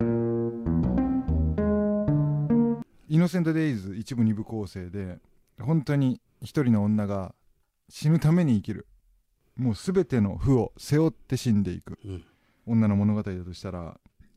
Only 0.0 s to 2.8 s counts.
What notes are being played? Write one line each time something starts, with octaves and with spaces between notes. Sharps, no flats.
A#2
E2
B1
C4
D#2
G#3
D3
A#3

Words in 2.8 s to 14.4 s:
イノセント・デイズ一部二部構成で、本当に一人の女が死ぬために生きる。もうすべての負を背負って死んでいくうん。女の物語だとしたら、